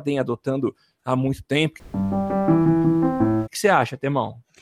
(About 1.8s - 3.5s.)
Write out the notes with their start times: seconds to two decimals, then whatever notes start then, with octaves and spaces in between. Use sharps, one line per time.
1.94 G2
2.12 G3
2.30 G3
2.48 E3
2.66 E3
2.84 E3
3.02 C4
3.20 A2